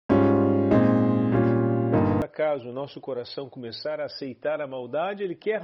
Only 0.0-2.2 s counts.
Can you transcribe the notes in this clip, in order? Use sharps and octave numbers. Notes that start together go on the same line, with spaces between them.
G#2 G3 C#4 F4
A#2 G#3 C4 D#4
A#2 G3 C#4 F4
G1 G2 G3 A#3 D#4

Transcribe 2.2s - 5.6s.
acaso o nosso coração começar a aceitar a maldade, Ele quer